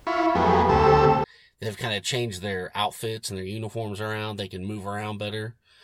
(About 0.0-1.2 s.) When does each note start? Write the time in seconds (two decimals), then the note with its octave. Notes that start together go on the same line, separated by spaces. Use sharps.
0.07 E4 F4 B5 C#6
0.35 F2 F#3 A3 B3 G4 G#4
0.69 D2 A3 C4 G4 A4 E6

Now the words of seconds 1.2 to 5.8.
they've kind of changed their outfits and their uniforms around, they can move around better,